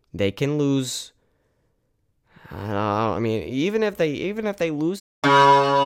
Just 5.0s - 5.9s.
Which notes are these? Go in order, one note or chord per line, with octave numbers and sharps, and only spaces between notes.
C#3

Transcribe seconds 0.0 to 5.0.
they can lose. I mean, even if they even if they lose